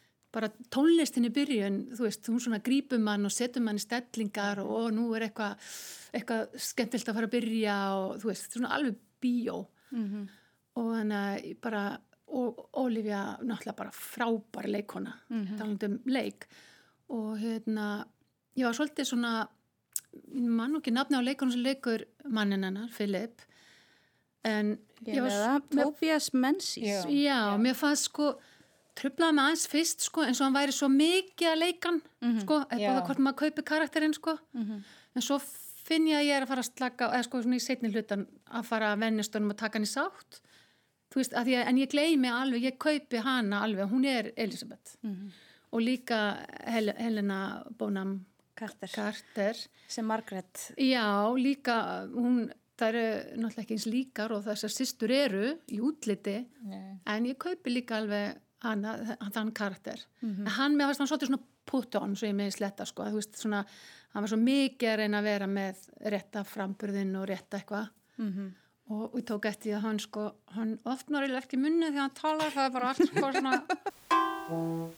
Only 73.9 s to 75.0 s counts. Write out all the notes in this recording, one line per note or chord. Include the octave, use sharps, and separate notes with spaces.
E4 F#4 G4 C6
E3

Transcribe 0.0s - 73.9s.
Bara tónlistin í byrjun, þú veist, hún svona grípum mann og setum mann í stellingar og, og nú er eitthvað eitthvað skemmtilt að fara að byrja og þú veist, svona alveg bíó. Og þannig að bara og Olivia náttúrulega bara frábær leikona, talað um leik og hérna ég var svolítið svona ég man nú ekki nafni á leikonum sem leikur mannin hennar, Philip en Ég veið það, Tobias Menzies. Já. já, mér fannst sko trublaði mig aðeins fyrst sko eins og hann væri svo mikið að leikan sko, Já. eitthvað hvort maður kaupi karakterinn sko en svo finn ég að ég er að fara að slaka eða sko svona í setni hlutan að fara að vennist og taka hann í sátt þú veist, að ég, en ég gleymi alveg, ég kaupi hana alveg, hún er Elisabeth og líka Hel Helena Bonham Carter. Carter Sem Margaret. Já, líka, hún, það eru náttúrulega ekki eins líkar og þessar systur eru í útliti, Nei. en ég kaupi líka alveg hana, þann karakter. En hann með hann svolítið svona put on, svo ég með sletta, sko, þú veist, svona, hann var svo mikið að reyna að vera með rétta framburðin og rétta eitthvað. Og við tók eftir því að hann sko, hann opnar eiginlega ekki munni þegar hann talar, það er bara allt sko svona,